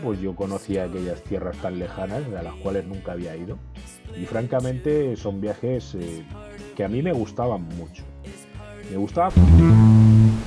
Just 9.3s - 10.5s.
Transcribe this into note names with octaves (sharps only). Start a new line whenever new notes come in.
F2
E2
E3
A2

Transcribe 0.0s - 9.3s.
pues yo conocía aquellas tierras tan lejanas a las cuales nunca había ido y francamente son viajes que a mí me gustaban mucho. Me gustaba